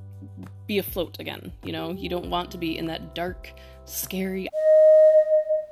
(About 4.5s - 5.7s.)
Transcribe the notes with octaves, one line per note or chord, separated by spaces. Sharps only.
D#5